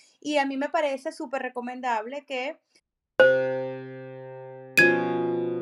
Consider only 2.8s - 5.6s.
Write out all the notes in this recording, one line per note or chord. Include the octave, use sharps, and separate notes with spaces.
C3 C5
B2 F3 C#4 G#6 D#7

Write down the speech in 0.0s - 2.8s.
Y a mí me parece súper recomendable que